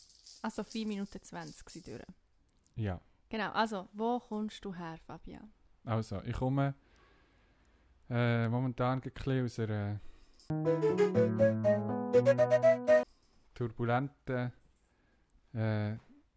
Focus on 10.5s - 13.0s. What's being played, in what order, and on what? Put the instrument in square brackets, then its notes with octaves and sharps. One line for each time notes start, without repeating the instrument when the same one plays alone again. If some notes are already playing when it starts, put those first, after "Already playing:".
Already playing: [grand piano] D#3
[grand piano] E4 [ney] B4
[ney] A4
[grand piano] F#3
[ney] G#4
[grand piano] A2 [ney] B4
[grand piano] A2 [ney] C#5
[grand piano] G#3 [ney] D#5
[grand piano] B3
[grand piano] B2 [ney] B4
[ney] C#5
[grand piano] B3 [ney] D#5
[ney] D#5
[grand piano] B3 [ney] E5
[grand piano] B3 [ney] D#5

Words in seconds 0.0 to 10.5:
Also 4 Minuten 20 sind durch. Ja. Genau, also wo kommst du her, Fabian? Also, ich komme äh, momentan ein bisschen aus einer